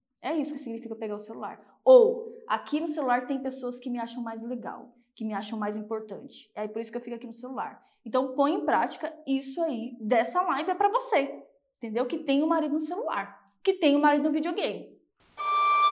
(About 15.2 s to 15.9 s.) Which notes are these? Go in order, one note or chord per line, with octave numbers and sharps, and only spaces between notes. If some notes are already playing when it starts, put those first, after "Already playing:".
D6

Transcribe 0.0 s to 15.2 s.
É isso que significa pegar o celular. Ou, aqui no celular tem pessoas que me acham mais legal que me acham mais importante. É por isso que eu fico aqui no celular. Então põe em prática isso aí dessa live é para você. Entendeu? Que tem o um marido no celular, que tem o um marido no videogame.